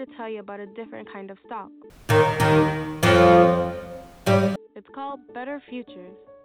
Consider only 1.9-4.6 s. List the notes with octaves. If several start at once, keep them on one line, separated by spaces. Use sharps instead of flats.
D#2 D#3
D#2 D#3
F2 F3
G2 G3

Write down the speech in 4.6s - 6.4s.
It's called Better Futures,